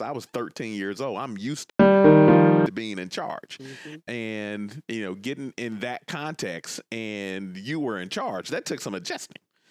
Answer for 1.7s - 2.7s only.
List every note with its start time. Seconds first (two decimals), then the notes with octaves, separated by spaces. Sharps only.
1.79 G3
2.04 D#3
2.28 F3